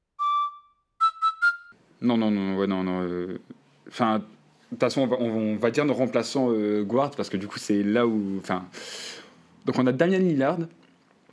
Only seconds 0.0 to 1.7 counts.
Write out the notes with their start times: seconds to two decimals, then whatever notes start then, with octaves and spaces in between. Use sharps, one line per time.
0.19 D6
1.01 E6
1.22 E6
1.42 F6